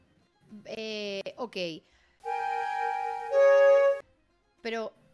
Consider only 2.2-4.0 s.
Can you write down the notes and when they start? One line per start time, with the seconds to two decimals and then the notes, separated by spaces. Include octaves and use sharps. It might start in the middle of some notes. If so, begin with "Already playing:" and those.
2.24 A#4 G5 G#5
3.31 G#4 A#4 C#5